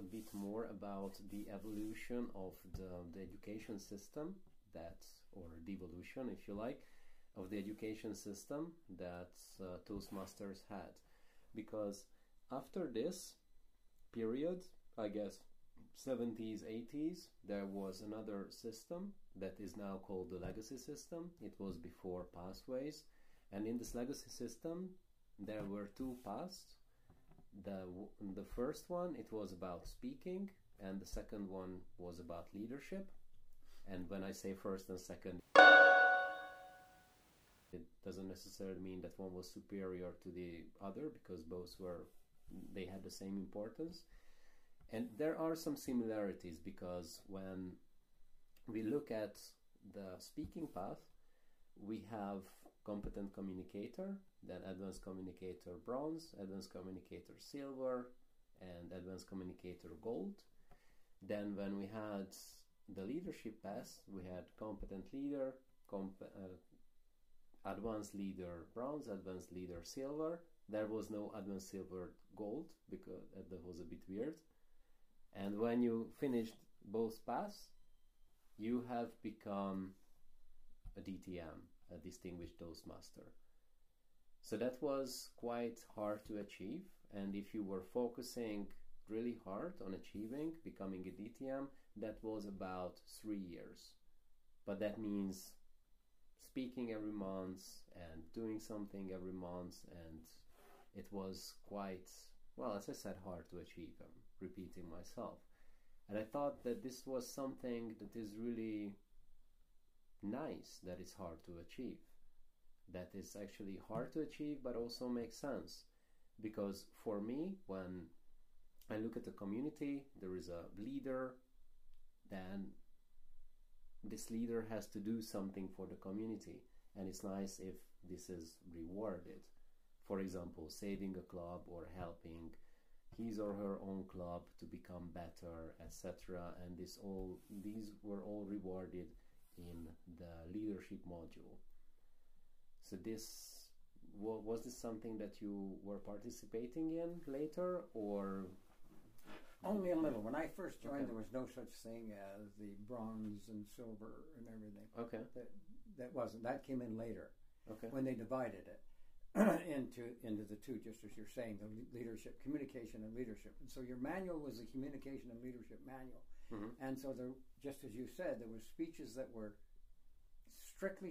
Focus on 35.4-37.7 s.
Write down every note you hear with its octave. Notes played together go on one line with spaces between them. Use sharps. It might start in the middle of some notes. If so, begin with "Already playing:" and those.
C#5 F#5